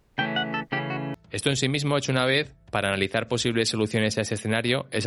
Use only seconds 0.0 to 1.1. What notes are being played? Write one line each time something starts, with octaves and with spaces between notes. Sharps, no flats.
C#3 E3 A3 C#4 G5
F#5
A4
C#3 E3 A3 C#4 G4
F#4